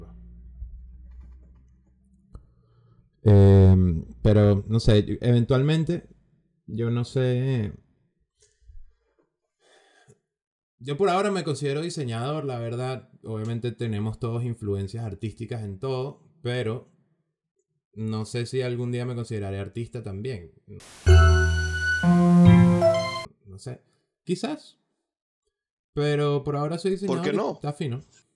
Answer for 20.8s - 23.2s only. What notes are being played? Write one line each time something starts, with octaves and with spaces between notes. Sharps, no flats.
E2 F#4 E6 F#6
F3
G#2 B2
E5
C6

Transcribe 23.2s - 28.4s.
No, sé. Quizás. Pero por ahora soy diseñador. ¿Por qué no? Está fino.